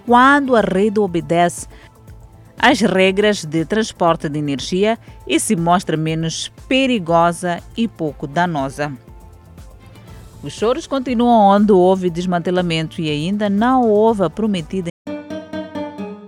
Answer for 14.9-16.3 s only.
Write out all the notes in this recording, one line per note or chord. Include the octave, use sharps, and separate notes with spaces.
D4
D#4
D#4
D4
G#3